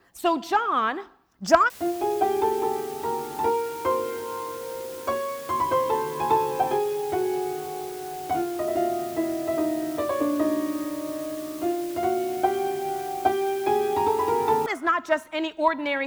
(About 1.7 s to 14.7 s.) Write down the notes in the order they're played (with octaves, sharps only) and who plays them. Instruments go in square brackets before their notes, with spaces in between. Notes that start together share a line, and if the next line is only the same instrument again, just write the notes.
[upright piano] F4 F5
G#4 G#5
G4 G5
A4 A5
A4 A5
A#4 A#5
A5
A#4 A#5
C5 C6
C#5 C#6
C6
B5
C5 C6
A4 A5
G#5
A4 A5
G5
G#4 G#5
F#4 F#5
F#5
F4 F5
D#5
E5
F4 F5
E4 E5
E5
D#4 D#5
D5
C#5
D4 D5
D#4 D#5
F4 F5
F5
F#4 F#5
G4 G5
G4 G5
G#4 G#5
A#5
A4 A5
B5
A#4 A#5
A4 A5